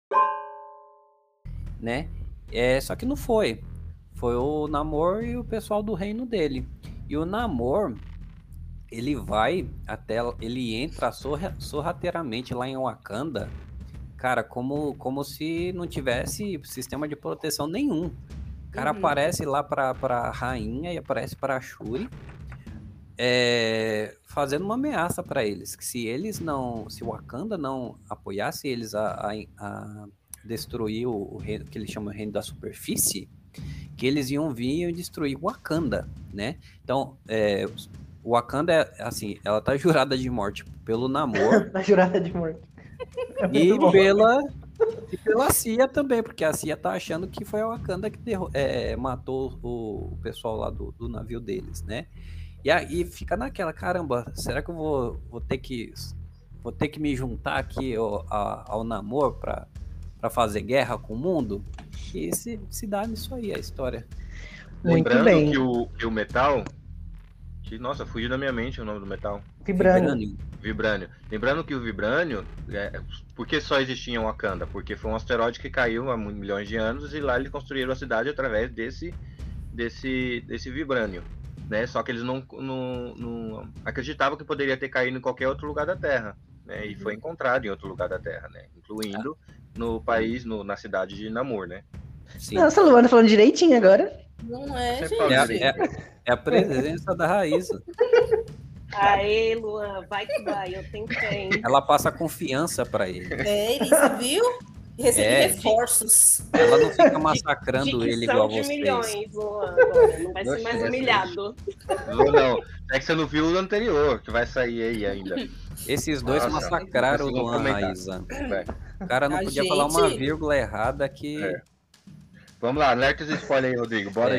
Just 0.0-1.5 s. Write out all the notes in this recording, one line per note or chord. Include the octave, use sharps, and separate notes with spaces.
G#4 C#5 D5 A5 B5 C6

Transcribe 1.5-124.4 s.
né? É, só que não foi. Foi o Namor e o pessoal do reino dele. E o Namor, ele vai até. Ele entra sorra- sorrateiramente lá em Wakanda, cara, como, como se não tivesse sistema de proteção nenhum. O cara Uhum. aparece lá pra, pra rainha e aparece pra Shuri. é, fazendo uma ameaça pra eles, que se eles não, se o Wakanda não apoiasse eles a, a- a destruir o, o reino que eles chamam de reino da superfície, que eles iam vir e destruir Wakanda, né? Então, é, o Wakanda é assim, ela tá jurada de morte pelo Namor Na jurada de morte. É e bom. pela e pela CIA também, porque a CIA tá achando que foi a Wakanda que derro- é, matou o, o pessoal lá do, do navio deles, né? E aí fica naquela, caramba, será que eu vou, vou ter que vou ter que me juntar aqui ao, a- ao Namor pra, pra fazer guerra com o mundo? E se, se dá nisso aí a história. Muito Lembrando bem. Que, o, que o metal. Que, nossa, fugiu da minha mente o nome do metal. Vibrando. Vibranium. Vibrânio. Lembrando que o Vibrânio, é, por que só existia em Wakanda? Porque foi um asteroide que caiu há milhões de anos e lá eles construíram a cidade através desse, desse, desse Vibrânio. Né? Só que eles não, não, não acreditavam que poderia ter caído em qualquer outro lugar da Terra. Né? E foi encontrado em outro lugar da Terra, né? incluindo no país, no, na cidade de Namor. Né? Sim. Nossa, a Luana falando direitinho agora. Não é, Você gente. fala É, é- é a presença da Raíza. Aê, Luan, vai que vai, eu tenho fé. Ela passa confiança pra ele. É, ele você viu? Recebi É, reforços. Ela não fica massacrando Dicção ele igual a de vocês. milhões, Luan, agora. Não vai ser mais humilhado. Não, não. É que você não viu o anterior, que vai sair aí ainda. Esses dois Nossa, massacraram o Luan. Raíza. Vai. O cara não A podia falar uma gente- vírgula errada que. É. Vamos lá, alerta os spoiler aí, Rodrigo. Bora É.